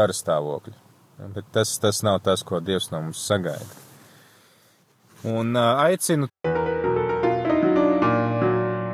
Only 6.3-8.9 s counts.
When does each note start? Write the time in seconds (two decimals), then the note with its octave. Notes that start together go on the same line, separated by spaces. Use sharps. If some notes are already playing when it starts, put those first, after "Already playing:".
6.44 E2 B4
6.55 A#4
6.66 B4
6.84 B2 F#3 A#4
6.96 A4
7.09 A#4
7.23 B2 F4
7.45 E4
7.49 D#4
7.63 F#3
7.76 D4
8.02 A#2
8.42 F#3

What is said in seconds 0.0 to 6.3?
garastāvokļa. Bet tas, tas nav tas, ko Dievs no mums sagaida. Un aicinu